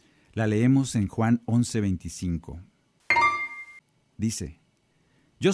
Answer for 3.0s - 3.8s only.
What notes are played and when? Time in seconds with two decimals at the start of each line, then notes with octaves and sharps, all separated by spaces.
3.10 C7
3.16 A#5
3.21 D6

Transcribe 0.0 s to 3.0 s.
la leemos en Juan 11:25.